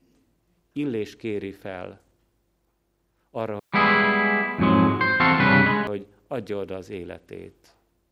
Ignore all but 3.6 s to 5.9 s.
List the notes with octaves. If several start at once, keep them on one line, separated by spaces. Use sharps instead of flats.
G3 G#3 B3 E4 F#4 G#4
F2 G#2 F#3 G#3
C5
E2 C4 F#4 A4 F5
C2 G2 C#3 G3 B4
G#3